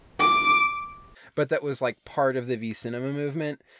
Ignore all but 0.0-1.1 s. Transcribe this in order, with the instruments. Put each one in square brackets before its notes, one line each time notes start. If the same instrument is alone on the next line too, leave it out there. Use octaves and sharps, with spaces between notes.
[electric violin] D6